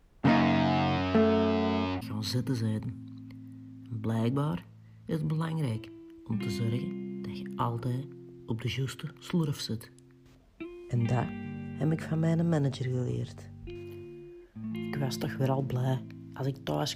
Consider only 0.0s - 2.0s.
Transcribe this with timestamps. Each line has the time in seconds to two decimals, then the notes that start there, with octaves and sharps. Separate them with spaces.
0.25 F#2 C#3 A#3 D#4
1.15 A3